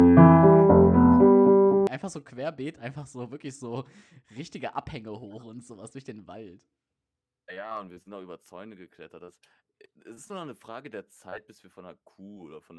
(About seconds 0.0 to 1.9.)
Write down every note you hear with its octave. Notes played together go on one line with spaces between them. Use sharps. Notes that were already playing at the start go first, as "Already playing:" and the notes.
Already playing: F2
E3
G3
F1
B3
G3
G3
G3